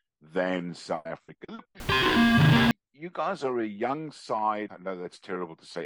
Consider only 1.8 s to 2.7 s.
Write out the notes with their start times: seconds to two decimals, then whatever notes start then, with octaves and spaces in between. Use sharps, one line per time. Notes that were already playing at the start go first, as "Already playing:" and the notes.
1.89 G4 C6
2.03 D#4 F#4
2.16 A#3
2.38 C3 D#3
2.52 A#3 G4